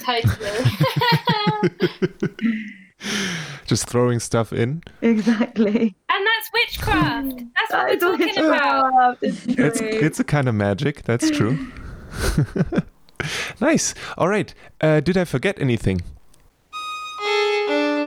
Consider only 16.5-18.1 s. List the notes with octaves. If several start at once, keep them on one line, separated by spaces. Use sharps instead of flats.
D#6
G#4 A4
D4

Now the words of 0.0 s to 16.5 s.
Totally. just throwing stuff in exactly. and that's witchcraft. That's what That we're is talking about. It's it's it's a kind of magic that's true nice all right uh, did I forget anything